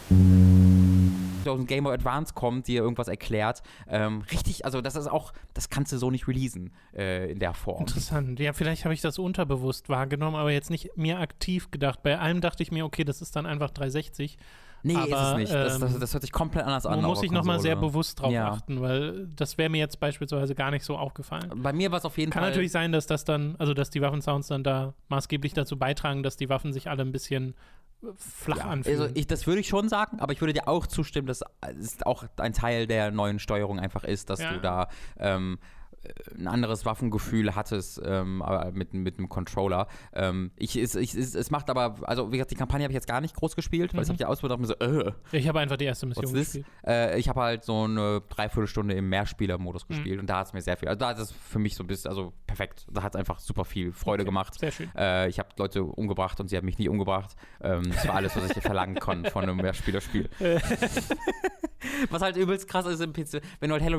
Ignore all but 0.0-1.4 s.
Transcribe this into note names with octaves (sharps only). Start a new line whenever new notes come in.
F#2